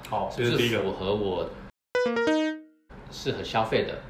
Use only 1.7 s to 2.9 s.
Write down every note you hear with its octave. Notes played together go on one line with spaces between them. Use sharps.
B4
A#3
A#4
D#4